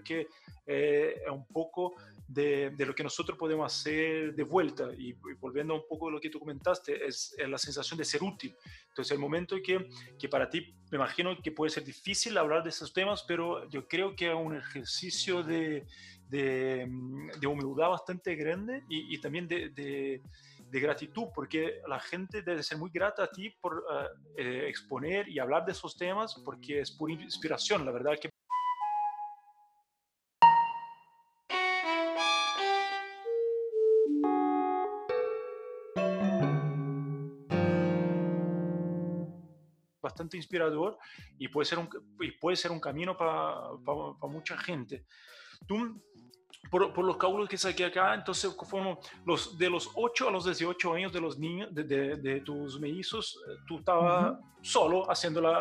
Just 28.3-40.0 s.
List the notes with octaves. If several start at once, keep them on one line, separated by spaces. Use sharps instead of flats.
B5
G#5
A#5
F#4
E4
G#5 D6
G4
A#4
A4
D4
F#4 G#4
G#4 A4 B4
F#3 F#4 D5 E5 C#6 E7
G3 F4 E5
D3 D#3 C#4 G#4
G2 D#3 F3 A#3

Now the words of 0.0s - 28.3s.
que eh, es un poco de, de, lo que nosotros podemos hacer de vuelta y, volviendo un poco a lo que tú comentaste, es, la sensación de ser útil. Entonces el momento que, que para ti, me imagino que puede ser difícil hablar de esos temas, pero yo creo que es un ejercicio de, de, de humildad bastante grande y, y también de de gratitud, porque la gente debe ser muy grata a ti por eh, eh, exponer y hablar de esos temas, porque es pura inspiración, la verdad que es